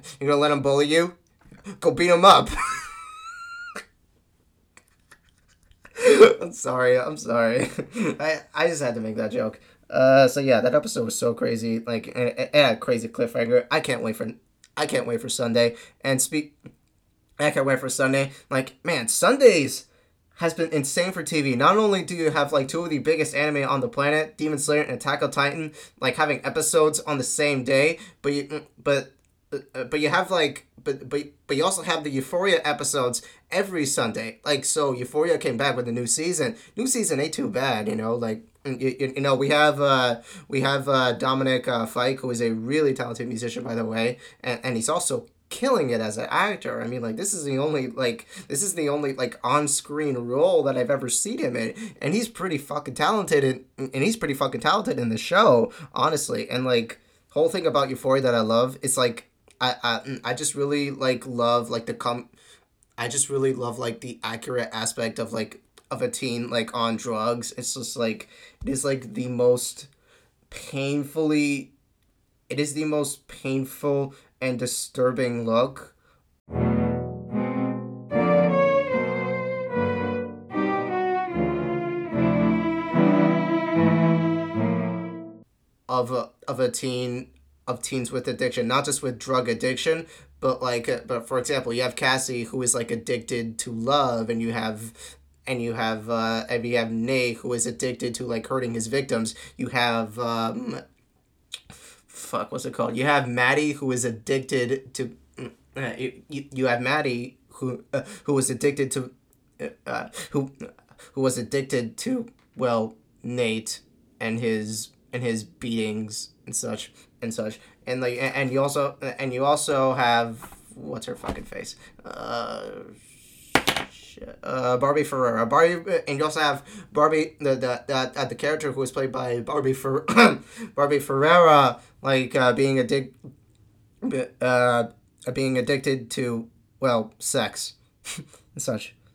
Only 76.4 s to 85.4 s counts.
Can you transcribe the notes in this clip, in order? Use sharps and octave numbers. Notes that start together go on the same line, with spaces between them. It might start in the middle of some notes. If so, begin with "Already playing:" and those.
E2 B2 F#3 A3
B2 G#3 C4
F2 D3 F3 A#3 D5
C#5
B2 F#3 A#3 C5
G2 D3 F#3 A#3 B4
B2 G3 C4 D#4 G4
F#4
D2 C#3 E3 F4
D2 C3 F3 A3 D4 E4
C#3 E3 G3 B3 D4
G#2 E3 A3
A2 F3 A#3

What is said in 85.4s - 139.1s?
of a of a teen of teens with addiction, not just with drug addiction, but like but for example, you have Cassie who is like addicted to love and you have and you have uh and you have Nate who is addicted to like hurting his victims. You have um fuck what's it called? You have Maddie who is addicted to uh, you, you have Maddie who uh, who was addicted to uh, who who was addicted to well Nate and his and his beatings and such and such. And like and you also and you also have what's her fucking face? Uh shit. Uh Barbie Ferreira Barbie and you also have Barbie the the the, uh, the character who was played by Barbie for Barbie Ferreira like uh, being addic uh being addicted to well sex and such.